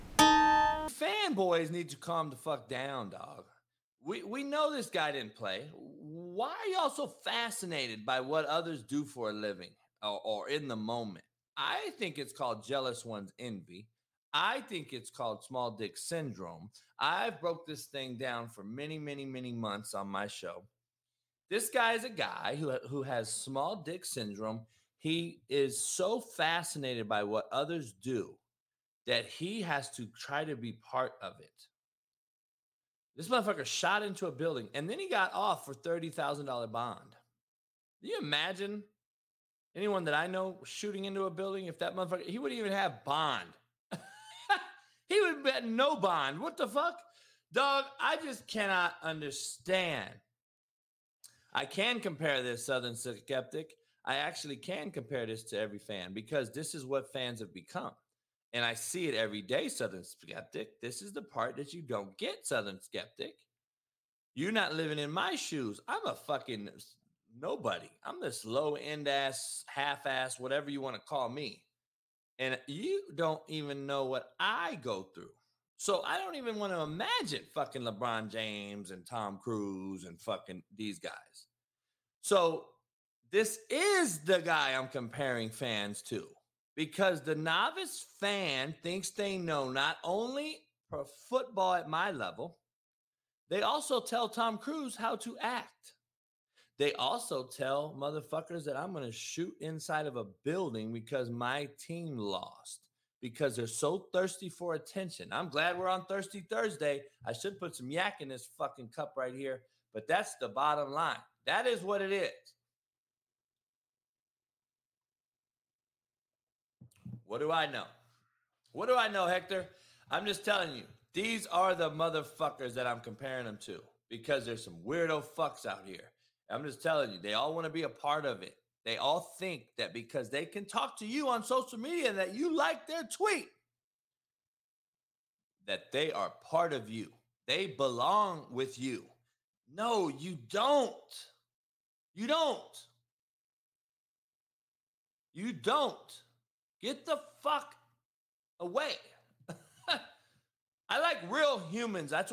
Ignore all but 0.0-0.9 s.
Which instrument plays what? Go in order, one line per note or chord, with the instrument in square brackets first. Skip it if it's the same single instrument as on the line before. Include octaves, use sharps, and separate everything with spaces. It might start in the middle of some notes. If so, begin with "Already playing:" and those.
[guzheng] D#4 [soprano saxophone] A5